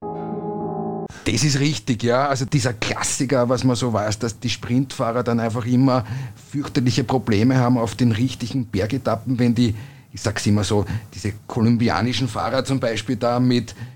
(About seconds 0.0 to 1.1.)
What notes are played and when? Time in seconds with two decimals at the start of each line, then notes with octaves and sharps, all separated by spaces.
0.02 A1 G#4
0.31 G#3
0.60 A1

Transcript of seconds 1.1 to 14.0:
Das ist richtig, ja. Also dieser Klassiker, was man so weiß, dass die Sprintfahrer dann einfach immer fürchterliche Probleme haben auf den richtigen Bergetappen, wenn die, ich sag's immer so, diese kolumbianischen Fahrer zum Beispiel da mit